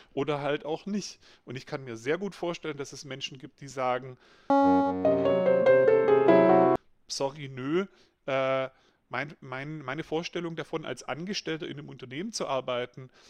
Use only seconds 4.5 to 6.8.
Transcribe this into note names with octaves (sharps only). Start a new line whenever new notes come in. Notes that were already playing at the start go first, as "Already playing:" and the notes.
Already playing: C#4
F#2
F#2
C3 D#5
F#3 C#5
C3 C5
C3 C5
C3 A4
C3 G#4
F#3 E4
C3 F#4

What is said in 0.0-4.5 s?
oder halt auch nicht. Und ich kann mir sehr gut vorstellen, dass es Menschen gibt, die sagen,